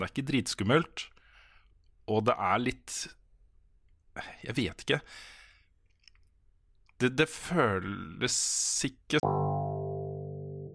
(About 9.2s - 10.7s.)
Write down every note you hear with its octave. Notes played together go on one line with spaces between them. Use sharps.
G1